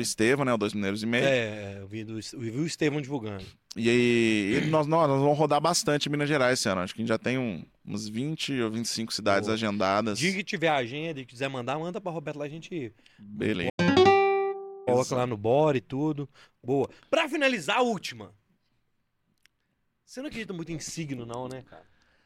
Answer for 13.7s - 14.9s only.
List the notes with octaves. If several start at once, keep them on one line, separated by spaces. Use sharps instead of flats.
F3
C#4
F#4
G4